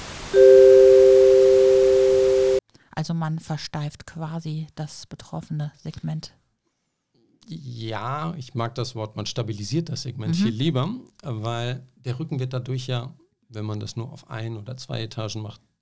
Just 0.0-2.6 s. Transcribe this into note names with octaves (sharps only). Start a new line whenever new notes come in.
G4 C5